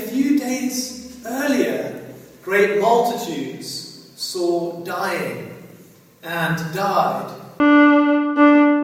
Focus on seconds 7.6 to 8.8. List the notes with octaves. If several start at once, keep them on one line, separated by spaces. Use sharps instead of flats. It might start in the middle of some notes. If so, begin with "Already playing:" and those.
Already playing: D4
D4